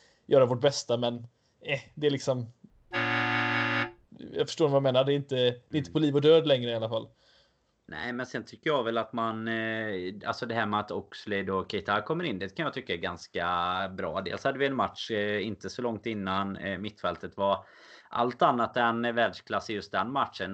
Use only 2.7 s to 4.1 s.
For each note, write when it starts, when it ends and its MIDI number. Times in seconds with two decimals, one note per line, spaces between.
2.93 3.82 46
2.93 3.82 59
2.93 3.82 62
2.93 3.82 73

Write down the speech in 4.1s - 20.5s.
jag förstår vad jag menar. Det är, inte, det är inte på liv och död längre i alla fall. Nej, men sen tycker jag väl att man... Eh, alltså det här med att Oxlade och Keita kommer in, det kan jag tycka är ganska bra. Dels hade vi en match eh, inte så långt innan eh, mittfältet var allt annat än världsklass i just den matchen.